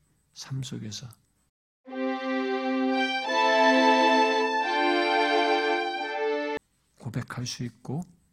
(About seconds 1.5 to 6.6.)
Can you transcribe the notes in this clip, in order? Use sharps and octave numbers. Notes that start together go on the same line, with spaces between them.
C4 G4
G5
C4 E4 A4 A5
D4 F4 A4 G5
D4 A4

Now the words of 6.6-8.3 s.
고백할 수 있고